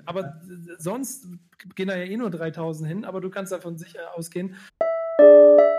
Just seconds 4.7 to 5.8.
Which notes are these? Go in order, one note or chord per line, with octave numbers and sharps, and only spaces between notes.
E5
D4 G#4 D5
E5